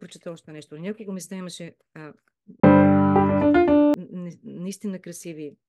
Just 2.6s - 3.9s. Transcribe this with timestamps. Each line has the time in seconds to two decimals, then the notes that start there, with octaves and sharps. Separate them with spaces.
2.63 G2 D3 G3 C5
3.16 G4
3.29 D4
3.41 D4
3.54 F4
3.68 D4